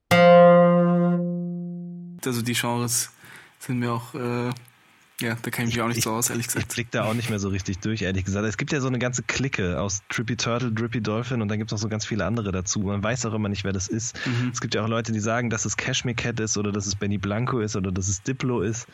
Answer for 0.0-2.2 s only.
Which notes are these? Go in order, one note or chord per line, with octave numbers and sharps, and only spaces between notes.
F3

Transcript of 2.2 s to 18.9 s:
Also die Genres sind mir auch. Äh, ja, da kenne ich mich auch nicht so aus, ehrlich Ich gesagt. blick da auch nicht mehr so richtig durch, ehrlich gesagt. Es gibt ja so eine ganze Clique aus Trippy Turtle, Drippy Dolphin und dann gibt es noch so ganz viele andere dazu. Man weiß auch immer nicht, wer das ist. Mhm. Es gibt ja auch Leute, die sagen, dass es Cashmere Cat ist oder dass es Benny Blanco ist oder dass es Diplo ist.